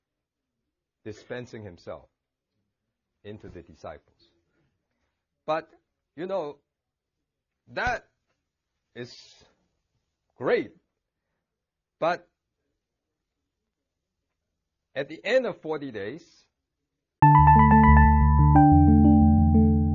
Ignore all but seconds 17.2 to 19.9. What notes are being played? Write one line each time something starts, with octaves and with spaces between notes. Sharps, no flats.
D3 A5
D2 B5
A5
A3 B5
A3 A5
D2 B5
A5
D2
D2
D3
D4 G5
E2
A3
D4
E2
E2
A3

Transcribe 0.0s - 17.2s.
dispensing himself into the disciples. But, you know, that is great. But at the end of 40 days,